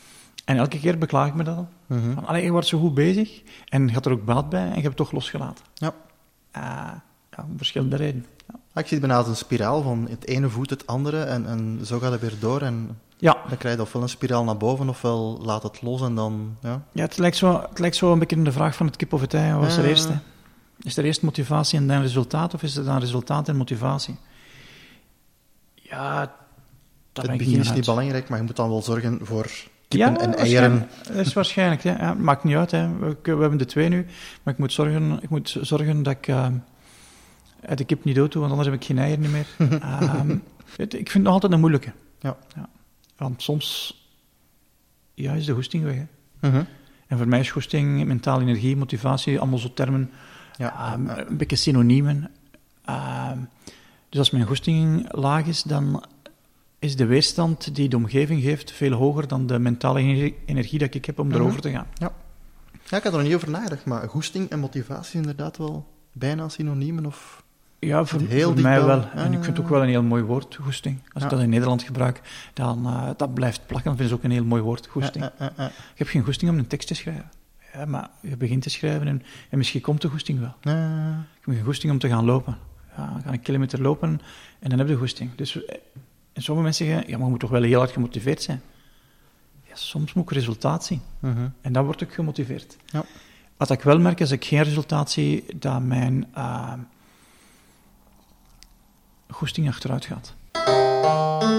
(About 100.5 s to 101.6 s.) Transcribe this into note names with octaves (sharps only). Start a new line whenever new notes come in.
E4
C3 D#4
D#3
A3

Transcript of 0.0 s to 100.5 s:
En elke keer beklaag ik me dat al. Van, allee, je wordt zo goed bezig en je had er ook baat bij en je hebt het toch losgelaten. Ja. Uh, ja, om verschillende redenen. Ja. Ik zie het bijna als een spiraal van het ene voedt het andere en, en zo gaat het weer door. En ja. dan krijg je ofwel een spiraal naar boven ofwel laat het los en dan... Ja, ja het, lijkt zo, het lijkt zo een beetje de vraag van het kip of het ei. Was er eerst? Hè? Is er eerst motivatie en dan resultaat of is er dan resultaat en motivatie? Ja, dat het begin is niet belangrijk, maar je moet dan wel zorgen voor kippen en eieren. Dat is waarschijnlijk, hè. Ja, maakt niet uit, hè. We, we, hebben de twee nu, maar ik moet zorgen, ik moet zorgen dat ik uh, de kip niet dood doe, want anders heb ik geen eieren meer. um, het, ik vind het nog altijd een moeilijke. Ja. ja. Want soms ja, is de goesting weg, hè. Uh -huh. En voor mij is goesting, mentale energie, motivatie, allemaal zo termen, ja, um, een beetje synoniemen. Uh, dus als mijn goesting laag is, dan is de weerstand die de omgeving geeft veel hoger dan de mentale energie, dat ik heb om Mhm. erover te gaan. Ja. ja, ik had er nog niet over nagedacht, maar goesting en motivatie inderdaad wel bijna synoniemen of... Ja, voor, Heel voor diep mij wel. en ik vind het ook wel een heel mooi woord, goesting. Als Ja. ik dat in Nederland gebruik, dan uh, dat blijft plakken. Dan vind ik het ook een heel mooi woord, goesting. Je hebt geen goesting om een tekst te schrijven. Ja, maar je begint te schrijven en, en misschien komt de goesting wel. Ja, Je hebt geen goesting om te gaan lopen. Ja, dan ga een kilometer lopen en dan heb je goesting. Dus eh, en sommige mensen zeggen, ja, maar je moet toch wel heel hard gemotiveerd zijn. Ja, soms moet ik resultaat zien. Mhm. En dan word ik gemotiveerd. Ja. Wat ik wel merk, als ik geen resultaat zie, dat mijn uh, goesting achteruit gaat.